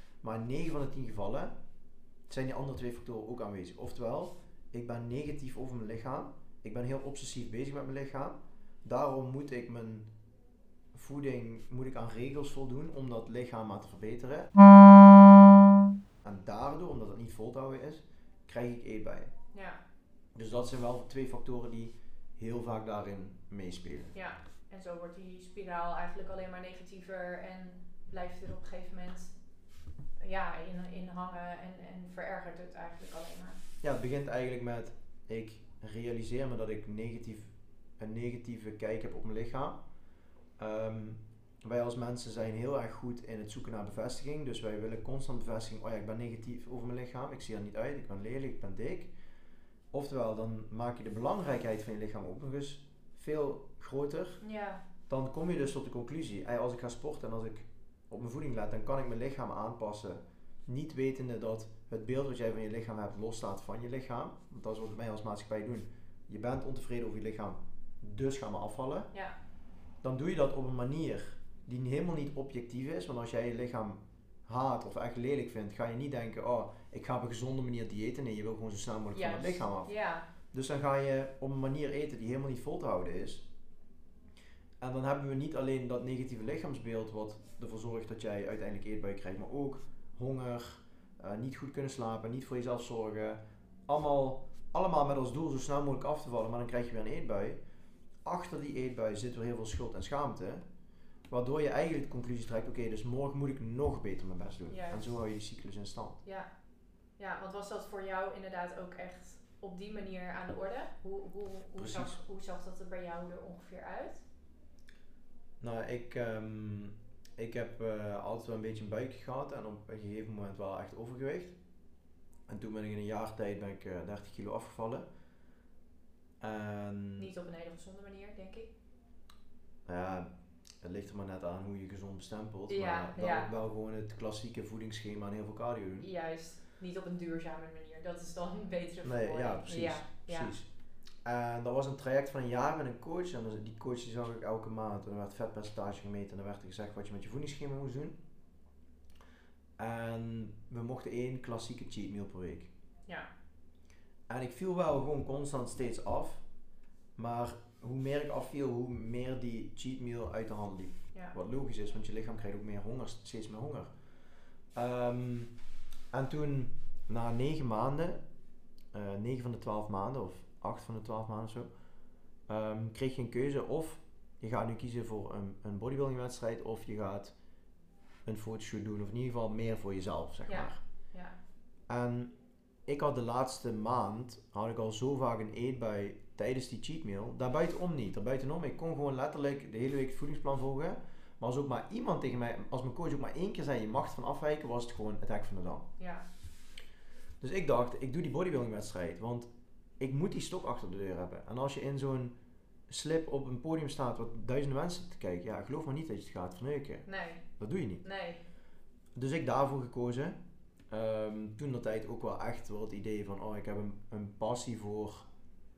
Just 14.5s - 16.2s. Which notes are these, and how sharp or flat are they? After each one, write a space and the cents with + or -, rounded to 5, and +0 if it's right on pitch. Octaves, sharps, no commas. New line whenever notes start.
G3 +20